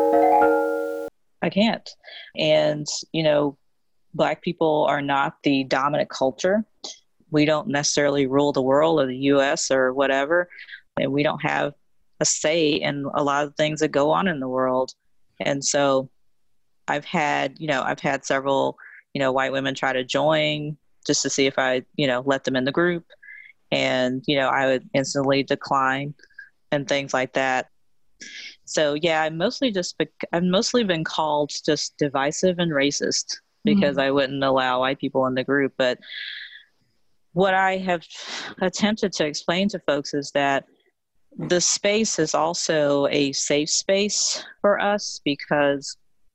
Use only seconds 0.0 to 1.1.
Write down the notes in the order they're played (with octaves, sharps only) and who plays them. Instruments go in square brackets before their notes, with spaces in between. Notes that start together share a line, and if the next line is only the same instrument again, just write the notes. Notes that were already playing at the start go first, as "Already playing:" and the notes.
Already playing: [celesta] D#4 A#4 C#5 G#5
D#4 A#4 C#5 F5
F#5
G#5
D#4 A#4 C#5 F6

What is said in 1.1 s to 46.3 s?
I can't. And, you know, Black people are not the dominant culture. We don't necessarily rule the world or the US or whatever. And we don't have a say in a lot of things that go on in the world. And so I've had, you know, I've had several, you know, white women try to join just to see if I, you know, let them in the group. And, you know, I would instantly decline and things like that. So yeah, I mostly just be- I've mostly been called just divisive and racist because mm-hmm. I wouldn't allow white people in the group. But what I have attempted to explain to folks is that the space is also a safe space for us because